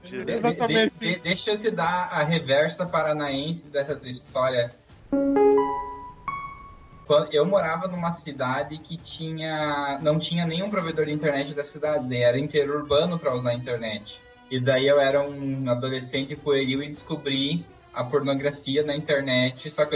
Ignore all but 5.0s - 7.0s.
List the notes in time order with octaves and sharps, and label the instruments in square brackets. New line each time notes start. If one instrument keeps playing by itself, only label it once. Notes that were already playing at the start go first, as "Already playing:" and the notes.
[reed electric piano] C#4
G#4
B5
C#6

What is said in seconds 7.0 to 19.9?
Eu morava numa cidade que tinha não tinha nenhum provedor de internet da cidade, era interurbano para usar a internet. E daí eu era um adolescente pueril e descobri a pornografia na internet, só que